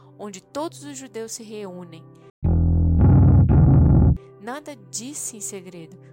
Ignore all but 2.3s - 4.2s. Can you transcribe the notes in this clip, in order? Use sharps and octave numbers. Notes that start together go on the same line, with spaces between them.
E1
C#2 F#2 C3
D#1 B1 E2 C#3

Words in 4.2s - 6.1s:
Nada disse em segredo.